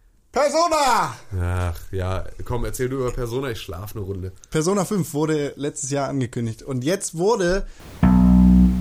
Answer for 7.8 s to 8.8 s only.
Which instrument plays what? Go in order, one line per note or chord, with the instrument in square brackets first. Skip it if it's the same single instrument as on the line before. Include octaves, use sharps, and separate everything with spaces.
[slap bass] B1